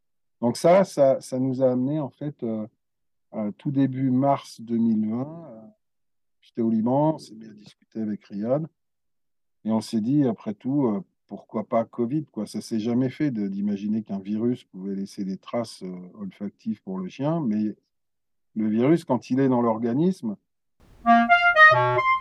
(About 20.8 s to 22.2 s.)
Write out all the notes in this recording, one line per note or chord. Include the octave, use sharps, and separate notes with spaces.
A#3
F5
D#5
B2
C6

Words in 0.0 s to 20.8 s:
Donc ça, ça, ça nous a amené, en fait, euh, tout début mars 2020. Euh, j'étais au Liban, on s'est mis à discuter avec Riyad. Et on s'est dit, après tout, euh, pourquoi pas Covid, quoi. Ça s'est jamais fait d'imaginer qu'un virus pouvait laisser des traces euh, olfactives pour le chien. Mais le virus, quand il est dans l'organisme,